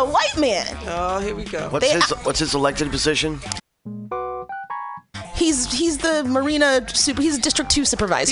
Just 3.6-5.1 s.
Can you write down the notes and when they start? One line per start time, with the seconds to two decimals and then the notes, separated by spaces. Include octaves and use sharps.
3.85 A#2 G#3
4.11 C2 F#4 B4 F#5 C6 D6
4.49 G5 F#6
4.70 G#5 A#5 B5 C#6 G#6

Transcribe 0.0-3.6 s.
a white man. Oh, here we go. What's They- his What's his elected position?